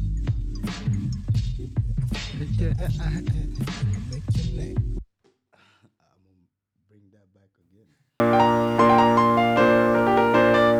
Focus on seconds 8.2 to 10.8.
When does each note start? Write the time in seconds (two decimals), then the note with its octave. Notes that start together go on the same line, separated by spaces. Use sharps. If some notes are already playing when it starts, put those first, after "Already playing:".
Already playing: A#2 A#3 D4
8.33 G5
8.40 A#5
8.78 A#2 A#3 D4 C6
8.89 G5
8.98 A#5
9.17 C6
9.37 F5
9.56 A#2 A#3 D4 C5
9.95 A#4
10.07 G4
10.17 A#4
10.34 A#2 A#3 D4 C5
10.54 D5